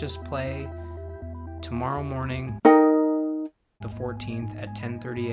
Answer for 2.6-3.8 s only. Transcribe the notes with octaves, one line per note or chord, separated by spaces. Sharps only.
D#4 A#4 D#5 G5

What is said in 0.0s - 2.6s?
us play tomorrow morning,